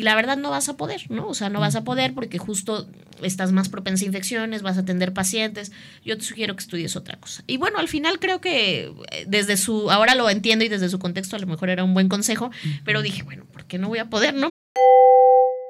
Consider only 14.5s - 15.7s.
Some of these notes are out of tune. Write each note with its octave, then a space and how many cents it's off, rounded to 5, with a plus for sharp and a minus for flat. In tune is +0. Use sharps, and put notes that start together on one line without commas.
B4 +40 G5 +0